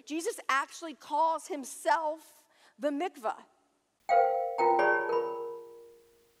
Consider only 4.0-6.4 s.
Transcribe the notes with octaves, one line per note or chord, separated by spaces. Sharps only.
A#4 C5 F5 G5
F4 A#4 G5 A#5
G4 G#4 C#5 D5 A5 B5
A#4 B5